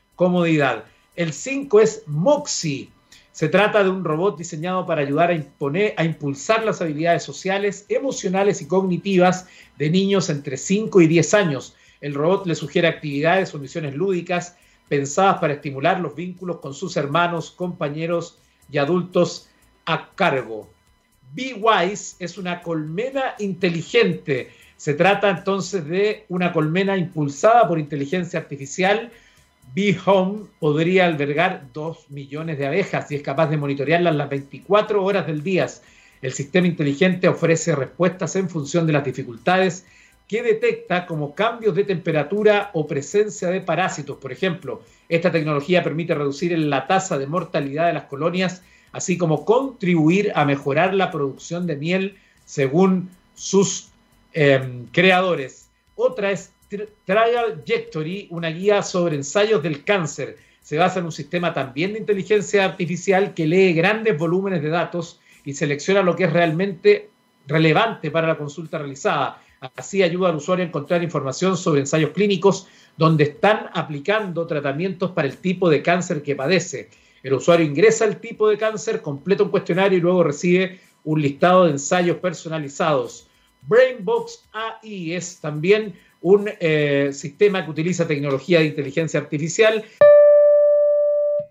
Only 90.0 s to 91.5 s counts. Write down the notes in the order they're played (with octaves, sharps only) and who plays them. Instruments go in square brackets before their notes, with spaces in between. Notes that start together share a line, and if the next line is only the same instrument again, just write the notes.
[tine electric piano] D5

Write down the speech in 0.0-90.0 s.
comodidad. El 5 es Moxie, se trata de un robot diseñado para ayudar a, imponer, a impulsar las habilidades sociales, emocionales y cognitivas de niños entre 5 y 10 años. El robot le sugiere actividades o misiones lúdicas pensadas para estimular los vínculos con sus hermanos, compañeros y adultos a cargo. Be Wise es una colmena inteligente. Se trata entonces de una colmena impulsada por inteligencia artificial Bee Home podría albergar 2 millones de abejas y es capaz de monitorearlas las 24 horas del día. El sistema inteligente ofrece respuestas en función de las dificultades que detecta como cambios de temperatura o presencia de parásitos. Por ejemplo, esta tecnología permite reducir la tasa de mortalidad de las colonias, así como contribuir a mejorar la producción de miel según sus em, creadores. Otra es Trajectory, una guía sobre ensayos del cáncer. Se basa en un sistema también de inteligencia artificial que lee grandes volúmenes de datos y selecciona lo que es realmente relevante para la consulta realizada. Así ayuda al usuario a encontrar información sobre ensayos clínicos donde están aplicando tratamientos para el tipo de cáncer que padece. El usuario ingresa el tipo de cáncer, completa un cuestionario y luego recibe un listado de ensayos personalizados. Brainbox AI es también un eh, sistema que utiliza tecnología de inteligencia artificial